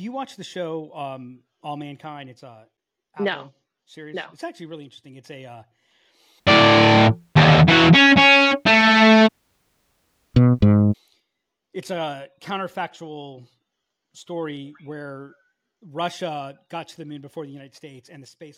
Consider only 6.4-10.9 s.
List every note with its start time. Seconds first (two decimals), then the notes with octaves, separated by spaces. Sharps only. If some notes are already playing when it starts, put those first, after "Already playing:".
6.48 A2 D5
7.36 D#2 D3
7.68 E3 F#4
7.95 C#4
8.17 C#4
8.66 A3
10.36 B2
10.62 G#2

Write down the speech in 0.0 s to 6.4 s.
you watch the show um, All Mankind? It's a Apple No. series. No. It's actually really interesting. It's a uh,